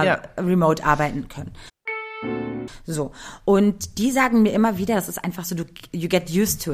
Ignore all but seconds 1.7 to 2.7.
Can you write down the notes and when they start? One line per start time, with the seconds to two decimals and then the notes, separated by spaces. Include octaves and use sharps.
1.88 A4 C#7
2.22 D2 A#2 C4 F#4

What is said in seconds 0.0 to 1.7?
ja. remote arbeiten können.